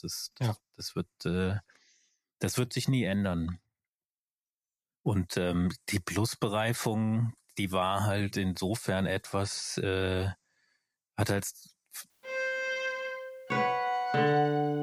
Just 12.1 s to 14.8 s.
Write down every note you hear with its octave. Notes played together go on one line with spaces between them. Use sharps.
C5
B4 C#5 F#5
D3